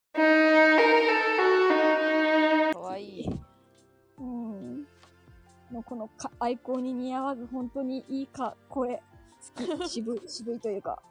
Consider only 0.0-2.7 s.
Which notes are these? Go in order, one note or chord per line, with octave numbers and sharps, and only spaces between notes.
D#4
A#4
A4
F#4
D#4
D#4